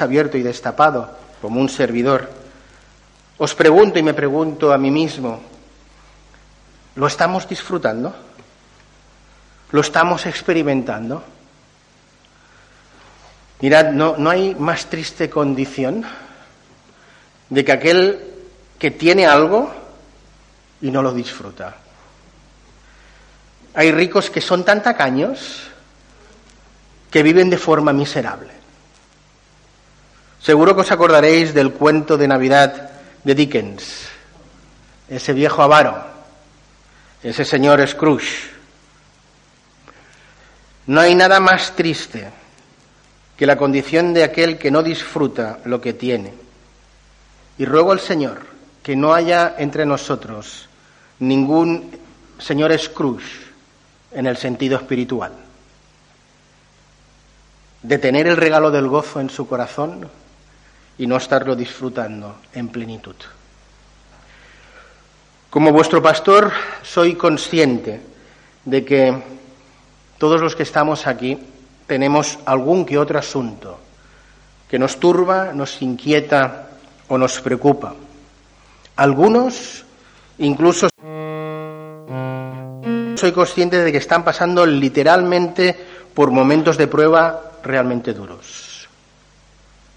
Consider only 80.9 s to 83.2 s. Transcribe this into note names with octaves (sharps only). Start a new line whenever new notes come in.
D#3
C3
A#3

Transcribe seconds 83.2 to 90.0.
soy consciente de que están pasando literalmente por momentos de prueba realmente duros.